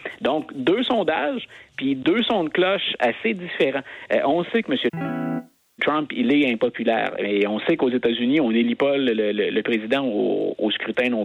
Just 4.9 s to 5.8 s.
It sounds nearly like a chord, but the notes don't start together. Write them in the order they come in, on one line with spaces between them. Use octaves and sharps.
E3 G4 C#4 E4 B3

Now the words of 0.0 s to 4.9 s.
Donc, deux sondages, puis deux sons de cloche assez différents. Euh, on sait que M.